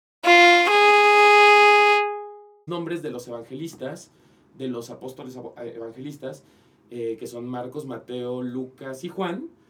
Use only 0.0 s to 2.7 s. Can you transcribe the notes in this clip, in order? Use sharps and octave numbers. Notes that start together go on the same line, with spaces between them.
F4
G#4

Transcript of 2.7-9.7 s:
nombres de los evangelistas, de los apóstoles eh, evangelistas, eh, que son Marcos, Mateo, Lucas y Juan,